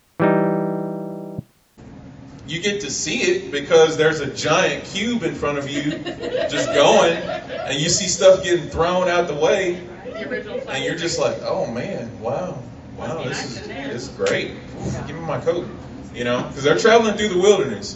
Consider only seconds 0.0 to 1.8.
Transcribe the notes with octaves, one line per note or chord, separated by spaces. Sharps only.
E3 G3 D#4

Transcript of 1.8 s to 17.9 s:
You get to see it because there's a giant cube in front of you just going, and you see stuff getting thrown out the way, The original and you're just like, oh man, wow, wow, this is this is great. Ooh, give me my coat, you know, because they're traveling through the wilderness.